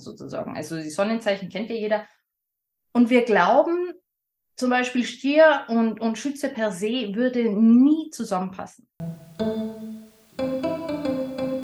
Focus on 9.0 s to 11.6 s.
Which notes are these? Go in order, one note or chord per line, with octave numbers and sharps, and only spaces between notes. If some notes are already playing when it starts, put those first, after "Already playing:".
Already playing: E3
A3
C4
E4
D4
C4
C4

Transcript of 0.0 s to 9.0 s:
sozusagen. Also die Sonnenzeichen kennt ja jeder. Und wir glauben, zum Beispiel Stier und, und Schütze per se würde nie zusammenpassen.